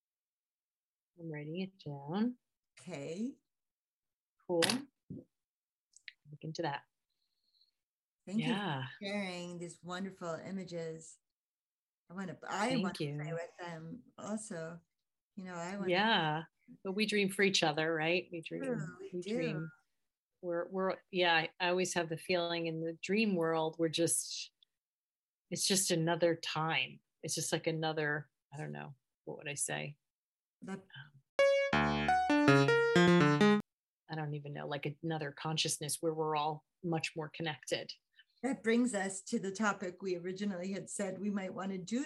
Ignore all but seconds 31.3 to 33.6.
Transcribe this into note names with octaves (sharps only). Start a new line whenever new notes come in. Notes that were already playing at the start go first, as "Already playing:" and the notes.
C#5
D2
F#5
D4
C#3
A#4
F3
F3
D3
G#3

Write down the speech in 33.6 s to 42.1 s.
I don't even know, like another consciousness where we're all much more connected. that brings us to the topic we originally had said we might want to do